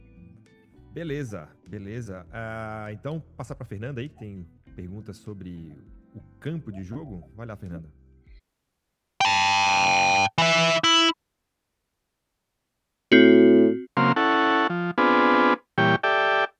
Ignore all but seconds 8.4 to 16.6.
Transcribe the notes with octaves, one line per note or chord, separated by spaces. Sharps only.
G5 A5
E3 E5
E4
A2 C4 F#4
C#3 F#3 A#3 C4 F5 C6
C#4 E4 A4 F#5
F3
B3 C4 D4 F4 G#4 B4
A#2 E3 G3 G4 C#5 G5
G4 A4 D5 E5 G5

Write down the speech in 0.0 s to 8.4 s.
Beleza, beleza. Uh, então, passar para Fernanda aí, que tem perguntas sobre o campo de jogo. Vai lá, Fernanda.